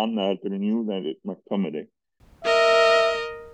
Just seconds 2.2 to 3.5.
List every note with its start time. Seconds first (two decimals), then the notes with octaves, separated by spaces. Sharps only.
2.45 A#4 D#5 E5